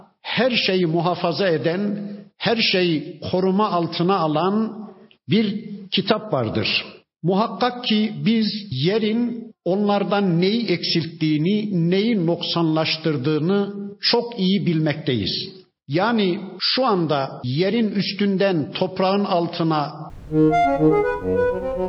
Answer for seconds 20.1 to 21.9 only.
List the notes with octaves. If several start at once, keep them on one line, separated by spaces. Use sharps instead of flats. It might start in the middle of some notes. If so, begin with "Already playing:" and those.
D#3
F5
C#4
D#3
G#4
B4
F#2
B4
F#3
C4
F#3